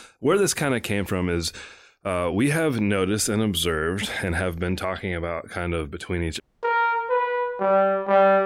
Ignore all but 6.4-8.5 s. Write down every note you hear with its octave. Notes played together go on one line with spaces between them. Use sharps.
A#4
B4
G3
G3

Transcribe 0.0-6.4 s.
where this kind of came from is uh, we have noticed and observed and have been talking about kind of between each